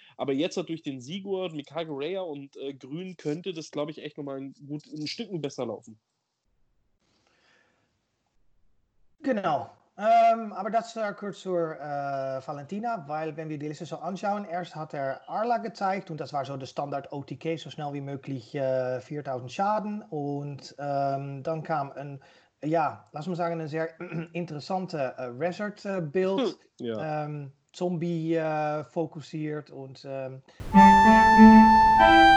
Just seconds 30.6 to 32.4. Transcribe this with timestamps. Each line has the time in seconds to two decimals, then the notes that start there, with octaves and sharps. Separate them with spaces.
30.74 G3 A5
31.05 A3
31.36 A3
31.99 E4 G5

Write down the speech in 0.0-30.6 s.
Aber jetzt halt durch den Sigurd, Mikage Raya und äh, Grün könnte das, glaube ich, echt nochmal ein, gut, ein Stück besser laufen. Genau. Ähm, aber das äh, kurz zur äh, Valentina, weil wenn wir die Liste so anschauen, erst hat er Arla gezeigt und das war so der Standard OTK, so schnell wie möglich äh, 4000 Schaden und ähm, dann kam ein, ja, lass mal sagen, ein sehr interessante äh, Resort-Build, hm, ja. ähm, Zombie äh, fokussiert und ähm,